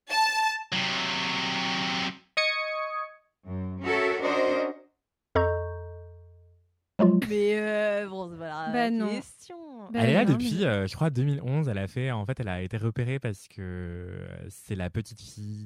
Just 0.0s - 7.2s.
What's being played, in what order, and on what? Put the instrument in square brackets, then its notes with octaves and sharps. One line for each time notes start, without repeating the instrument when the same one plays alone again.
[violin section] A5
[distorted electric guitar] C3 F#3
[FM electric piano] D#5 C#6 D#6 G#6 C#7
[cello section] F#2
C#4 F#4 A4 A#4 C#5 E5
C#4 D4 F#4 A#4 C5 D#5
[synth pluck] F2 A4 D#5 A#5 C#6 G6
F3 F#3 G#3 F4